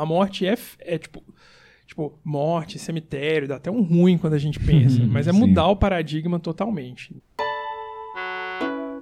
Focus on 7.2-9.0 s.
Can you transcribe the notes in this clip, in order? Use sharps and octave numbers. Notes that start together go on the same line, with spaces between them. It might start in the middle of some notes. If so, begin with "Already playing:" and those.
A4 D5 A5 B5
F#3
C#4 E4 B4